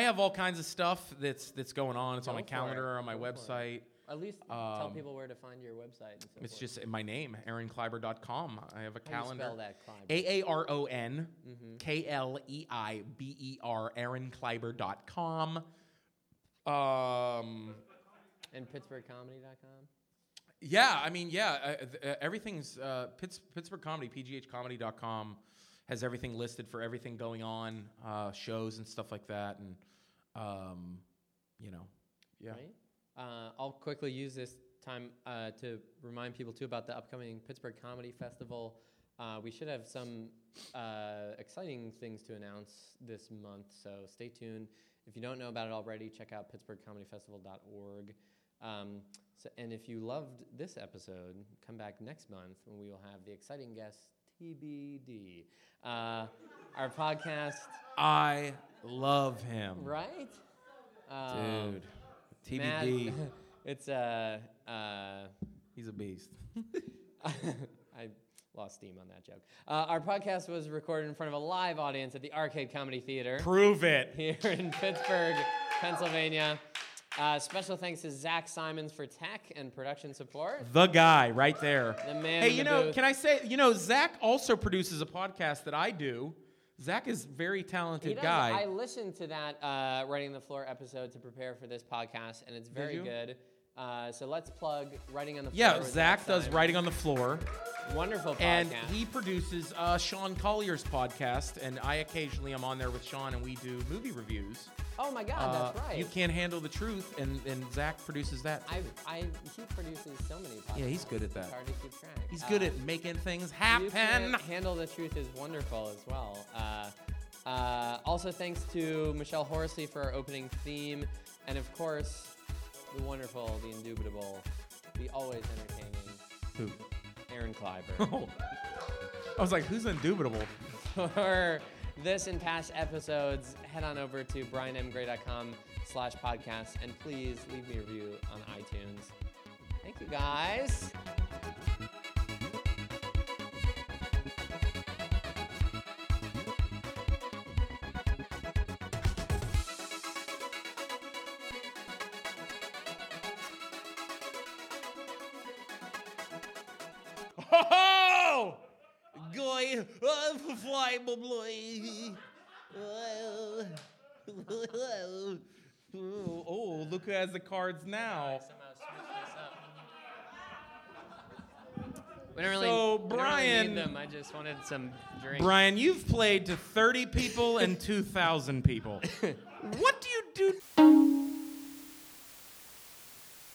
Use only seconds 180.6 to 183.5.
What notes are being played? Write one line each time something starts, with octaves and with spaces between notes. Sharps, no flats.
C#4 D#4